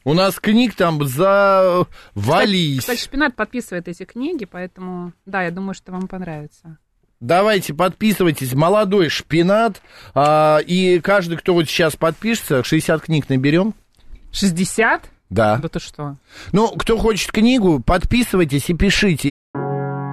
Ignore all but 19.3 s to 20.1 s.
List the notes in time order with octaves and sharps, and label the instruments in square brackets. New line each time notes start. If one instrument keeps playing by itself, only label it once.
[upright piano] C#3 F#3